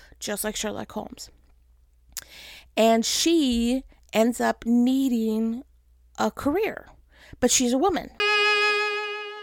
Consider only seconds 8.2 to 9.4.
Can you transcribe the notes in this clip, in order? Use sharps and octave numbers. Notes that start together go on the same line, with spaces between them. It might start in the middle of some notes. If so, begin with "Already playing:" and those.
Already playing: G#4